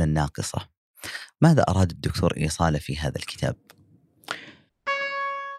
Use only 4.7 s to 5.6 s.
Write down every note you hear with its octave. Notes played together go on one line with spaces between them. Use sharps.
C#5